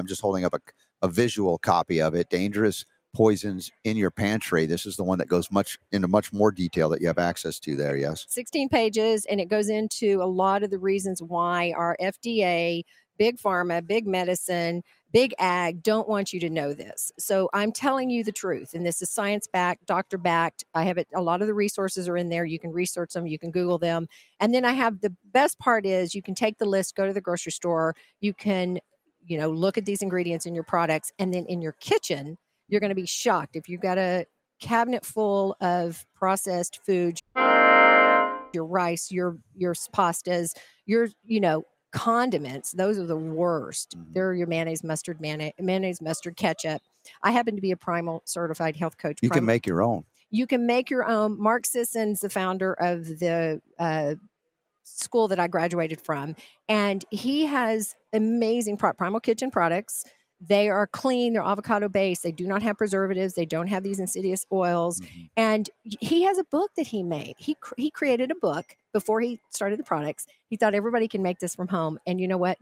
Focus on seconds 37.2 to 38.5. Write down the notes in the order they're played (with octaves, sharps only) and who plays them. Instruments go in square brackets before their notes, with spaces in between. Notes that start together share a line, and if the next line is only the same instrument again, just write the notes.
[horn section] G#3 A#3 C4 D4 D#4 F4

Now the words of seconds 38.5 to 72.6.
your rice, your your pastas, your you know condiments. Those are the worst. Mhm. They're your mayonnaise, mustard, mayonnaise, mayonnaise, mustard, ketchup. I happen to be a primal certified health coach. You can make your own. you can make your own. Mark Sisson's the founder of the uh, school that I graduated from, and he has amazing pro- Primal Kitchen products. They are clean. They're avocado based. They do not have preservatives. They don't have these insidious oils. Mhm. And he has a book that he made. He cr- he created a book before he started the products. He thought everybody can make this from home. And you know what?